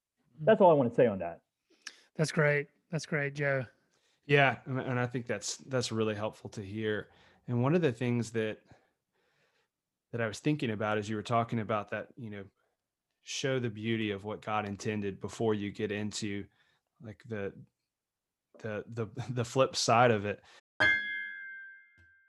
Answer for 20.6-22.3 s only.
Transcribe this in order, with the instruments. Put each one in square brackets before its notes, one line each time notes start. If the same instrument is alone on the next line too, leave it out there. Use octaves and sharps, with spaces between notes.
[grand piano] G6 G#6 C7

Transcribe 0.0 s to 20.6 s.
Hmm. That's all I want to say on that. That's great. That's great, Joe. Yeah, and I think that's that's really helpful to hear. And one of the things that that I was thinking about as you were talking about that, you know, show the beauty of what God intended before you get into like the the the the flip side of it.